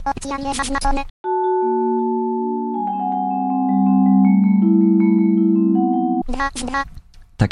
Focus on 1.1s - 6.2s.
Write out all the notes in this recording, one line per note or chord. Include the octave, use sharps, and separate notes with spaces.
F#4 A5
F#4
A#3
A#3
F#4
A#3
D4
F#4
G3 G#5
G5
C4
F#5
G3 G5
C4
C4
G3
C4
G3
A3
A3
E4
A3
A3
A3
E4
C4
B3 F#5
F#3 G5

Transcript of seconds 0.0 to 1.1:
opcja niezaznaczone